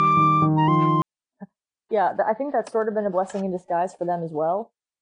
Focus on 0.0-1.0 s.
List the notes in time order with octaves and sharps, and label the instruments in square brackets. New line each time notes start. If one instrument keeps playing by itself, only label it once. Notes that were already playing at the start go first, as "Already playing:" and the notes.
Already playing: [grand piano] D#3 G3 [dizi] D6
[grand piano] D#3
D#3
[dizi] A#5
[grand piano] F3 [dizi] C6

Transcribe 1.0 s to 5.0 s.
Yeah, I think that's sort of been a blessing in disguise for them as well.